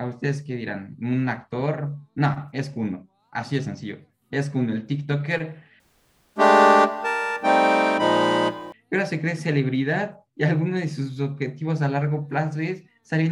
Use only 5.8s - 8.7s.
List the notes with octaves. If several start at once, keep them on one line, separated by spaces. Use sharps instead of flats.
G#3 A3 D4 G4
A#4 A5
G3 A3 C4 D#4 G5
A#2 F3 G#3 D#4 B5